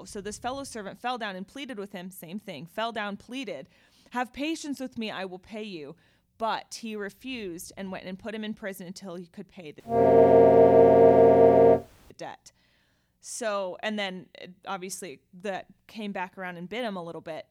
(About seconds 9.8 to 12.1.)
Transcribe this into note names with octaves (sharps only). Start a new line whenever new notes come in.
F#2 C3 A#3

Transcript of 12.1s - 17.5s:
debt. So, and then uh, obviously that came back around and bit him a little bit